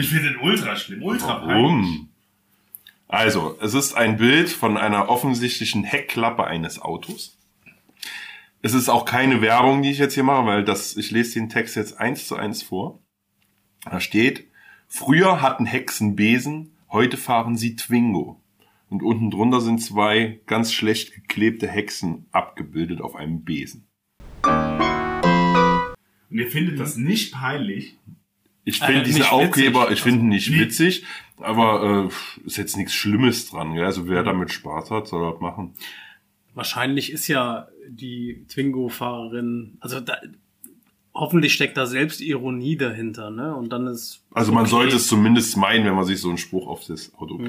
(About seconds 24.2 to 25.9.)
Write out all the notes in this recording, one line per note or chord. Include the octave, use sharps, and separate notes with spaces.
D#2 C#4 D6
E4 F#4 C6 C#6
F2 C5 B5
B4 D6 D#6